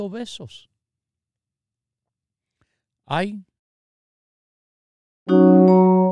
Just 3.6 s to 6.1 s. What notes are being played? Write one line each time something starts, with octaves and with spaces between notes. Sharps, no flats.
F#3 C#4 D#4 F#4
C#5 A#5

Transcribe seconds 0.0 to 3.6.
obesos. Hay